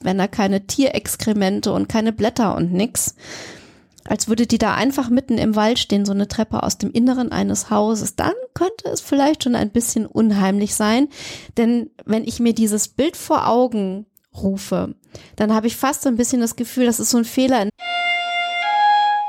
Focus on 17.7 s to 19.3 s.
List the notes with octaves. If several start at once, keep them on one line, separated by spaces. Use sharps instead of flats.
F5
G#5